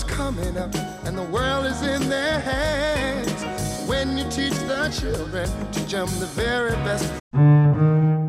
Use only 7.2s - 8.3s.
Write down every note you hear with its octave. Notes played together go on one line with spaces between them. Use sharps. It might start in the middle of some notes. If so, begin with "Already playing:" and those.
D3
D#3